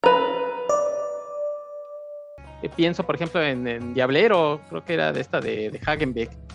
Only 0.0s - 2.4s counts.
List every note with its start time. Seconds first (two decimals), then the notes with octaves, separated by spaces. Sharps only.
0.04 B4 A#5
0.69 D5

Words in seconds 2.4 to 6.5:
eh, pienso, por ejemplo, en, Diablero, creo que era de esta de, de Hagenbeck.